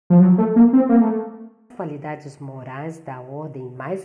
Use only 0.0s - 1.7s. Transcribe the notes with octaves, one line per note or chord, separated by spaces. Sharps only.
F3
F#3
A3
A#3
C4
A#3
A3